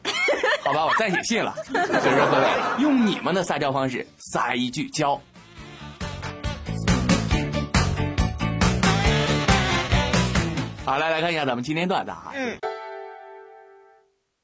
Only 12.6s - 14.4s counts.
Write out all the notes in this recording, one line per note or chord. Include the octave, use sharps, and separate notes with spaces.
G4 A4 E5 F#5